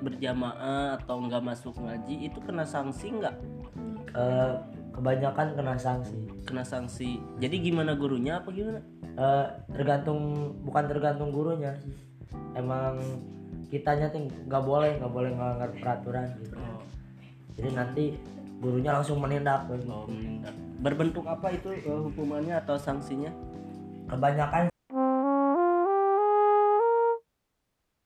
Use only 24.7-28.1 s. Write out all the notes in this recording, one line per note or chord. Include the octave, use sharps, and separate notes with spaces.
C4
C#4
F4
G4
G#4
A#4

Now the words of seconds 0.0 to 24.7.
berjamaah atau nggak masuk ngaji itu kena sanksi nggak? Eh, kebanyakan kena sanksi. Kena sanksi. Jadi gimana gurunya apa gimana? Eh, tergantung bukan tergantung gurunya sih. Emang kitanya tuh nggak boleh nggak boleh melanggar peraturan gitu. Oh, jadi nanti gurunya langsung menindak. Oh menindak. berbentuk apa itu eh, hukumannya atau sanksinya kebanyakan